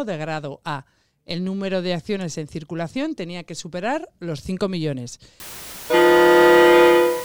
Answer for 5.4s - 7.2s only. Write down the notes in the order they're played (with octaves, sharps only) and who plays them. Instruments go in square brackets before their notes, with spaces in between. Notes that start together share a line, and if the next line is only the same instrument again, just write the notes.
[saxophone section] F3 D#4 B4